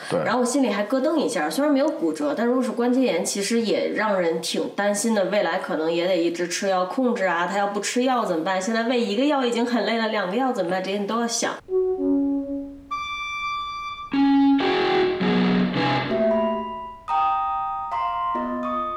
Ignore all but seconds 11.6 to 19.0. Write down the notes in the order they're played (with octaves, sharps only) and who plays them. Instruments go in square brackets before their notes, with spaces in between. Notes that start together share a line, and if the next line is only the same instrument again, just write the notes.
[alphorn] F#4
C#4
[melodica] D6
[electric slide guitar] C#4
E4 F#4 G#4 D#5 G5
F#3 B3 G#4
C3 C4 D4 E4 B4 G#5
[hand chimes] A3 A#3 F#4 G4 E5
B5
G5 A#5 D#6
F5 A#5 C6 D6
B3 F4 D#5
C#6 D#6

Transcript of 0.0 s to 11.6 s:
对然后我心里还咯噔一下，虽然没有骨折，但如果是关节炎，其实也让人挺担心的，未来可能也得一直吃药控制啊。他要不吃药怎么办？现在喂一个药已经很累了，两个药怎么办？这些你都要想。